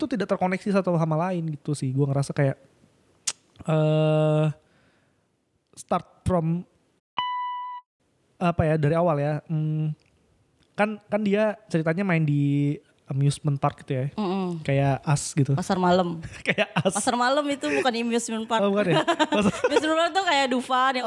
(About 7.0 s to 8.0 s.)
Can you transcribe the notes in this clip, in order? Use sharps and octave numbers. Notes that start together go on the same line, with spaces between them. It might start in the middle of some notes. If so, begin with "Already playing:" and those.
B5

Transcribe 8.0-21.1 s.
apa ya dari awal ya hmm, kan kan dia ceritanya main di amusement park gitu ya Mm-mm. kayak as gitu Pasar malam. kayak as Pasar malam itu bukan amusement park. oh bukan ya Amusement park tuh kayak Dufan yang